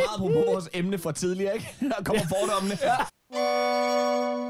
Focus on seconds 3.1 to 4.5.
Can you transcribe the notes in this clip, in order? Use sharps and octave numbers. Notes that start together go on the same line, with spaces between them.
B3 D5 C#6